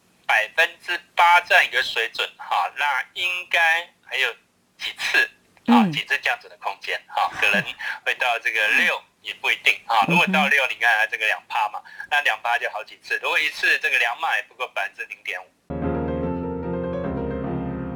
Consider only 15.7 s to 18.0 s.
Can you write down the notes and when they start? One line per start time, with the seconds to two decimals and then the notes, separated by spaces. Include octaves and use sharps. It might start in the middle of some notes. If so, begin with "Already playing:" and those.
Already playing: D#2 C#3 F3 C#5
15.82 D#2 C#3 F3 C5
15.94 A#4
16.08 C5
16.22 F2 C3 F3 A4
16.43 A#4
16.63 F2 C3 F3 A#4
16.73 C5
16.83 C5
16.93 C#5
17.04 C#2 C3 F3 C5
17.17 A#4
17.31 C5
17.44 C#2 C3 F3